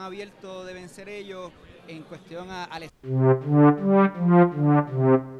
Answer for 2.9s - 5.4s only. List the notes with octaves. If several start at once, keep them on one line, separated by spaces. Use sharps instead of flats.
C3
D3
G3
F3
D3
C3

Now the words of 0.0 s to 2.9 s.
abierto deben ser ellos en cuestión al